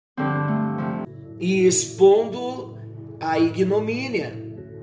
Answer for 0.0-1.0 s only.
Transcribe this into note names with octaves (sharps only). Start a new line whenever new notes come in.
G2 D3 F3 C4
A3
C3 F3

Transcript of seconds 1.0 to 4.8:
e expondo a ignomínia.